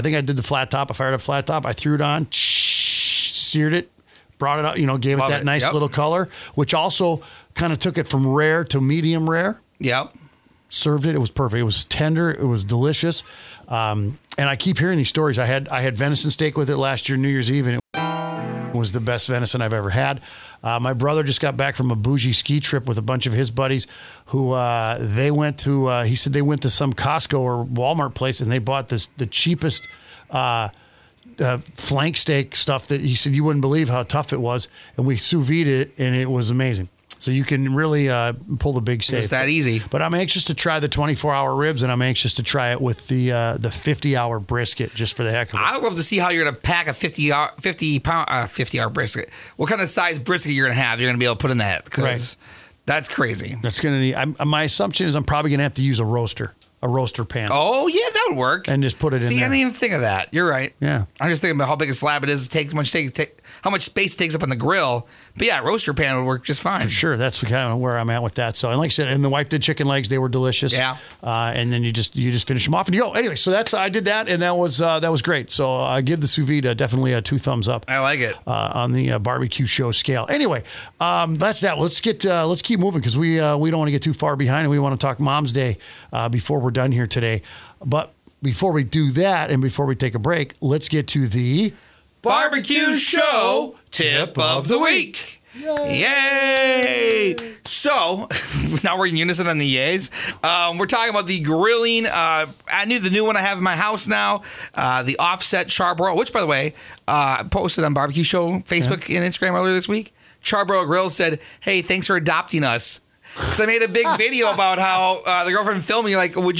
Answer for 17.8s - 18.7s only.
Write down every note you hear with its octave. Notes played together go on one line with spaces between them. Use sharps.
E3 D#4 G5 F6
B2 A3